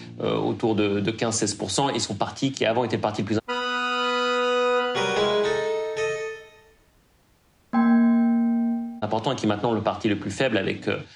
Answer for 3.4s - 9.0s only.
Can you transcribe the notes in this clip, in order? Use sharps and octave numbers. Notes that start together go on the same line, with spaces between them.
B3 B4 B5 D#6 F6
F#3 G3 A#4 B4
G#3 E4
D#4 A4
A4 D#5
A#3 G5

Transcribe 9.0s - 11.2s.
important et qui est maintenant le parti le plus faible avec euh,